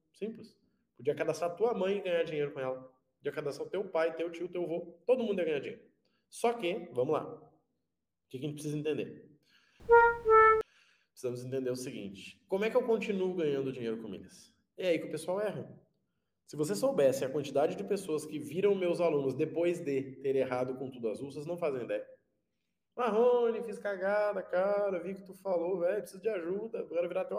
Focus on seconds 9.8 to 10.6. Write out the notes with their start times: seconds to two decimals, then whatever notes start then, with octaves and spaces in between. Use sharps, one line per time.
9.89 A#4
10.26 A4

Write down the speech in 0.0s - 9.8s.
Simples. Podia cadastrar tua mãe e ganhar dinheiro com ela. Podia cadastrar teu pai, teu tio, teu avô. Todo mundo ia ganhar dinheiro. Só que, vamos lá. O que a gente precisa entender?